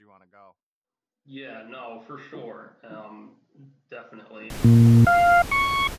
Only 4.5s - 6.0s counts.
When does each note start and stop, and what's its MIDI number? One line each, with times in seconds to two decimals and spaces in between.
4.64 5.04 46
5.07 5.42 77
5.51 5.87 85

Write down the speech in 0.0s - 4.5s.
you want to go. Yeah, no, for sure. Um, definitely.